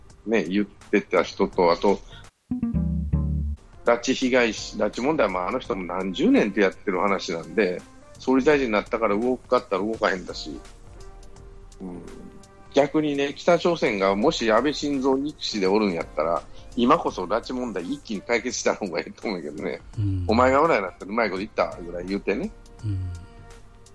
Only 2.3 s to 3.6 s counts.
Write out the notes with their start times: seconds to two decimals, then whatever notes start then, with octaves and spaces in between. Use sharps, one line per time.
2.51 B3
2.63 A#3
2.74 D2 E3 G3
3.12 D2 D3 F#3